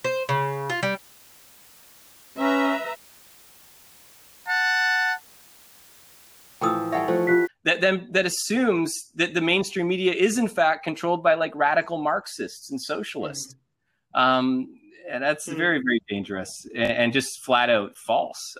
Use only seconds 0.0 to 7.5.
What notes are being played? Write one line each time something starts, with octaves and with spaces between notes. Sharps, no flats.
C5
C#3
F4
G3
C#4 B4 E5 A#5
F#5 A5
A2 E3 F3 G5 D#6 E6
G3 A4 C#5 E5 F#5 G#5
F3 A3 C5 F#5
F4 G4 F#6 B6